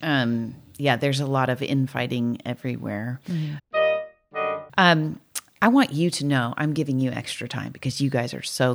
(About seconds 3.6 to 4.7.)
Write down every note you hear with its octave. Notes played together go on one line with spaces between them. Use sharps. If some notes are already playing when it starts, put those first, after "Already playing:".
A#2 G3 A#3 D#5
F#2 D3 G3 D#5